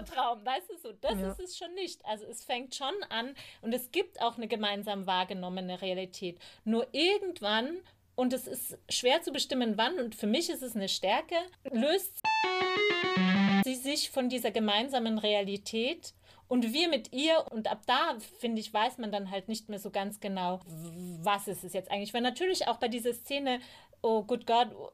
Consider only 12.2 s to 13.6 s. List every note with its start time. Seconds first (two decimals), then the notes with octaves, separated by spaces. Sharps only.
12.25 A5
12.44 F#4
12.62 F#4
12.77 G#4
12.90 F4
13.04 F#4
13.17 F#3
13.36 G3
13.49 G3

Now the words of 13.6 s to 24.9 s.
sie sich von dieser gemeinsamen Realität und wir mit ihr. Und ab da, finde ich, weiß man dann halt nicht mehr so ganz genau, was ist es jetzt eigentlich. Weil natürlich auch bei dieser Szene, oh good God,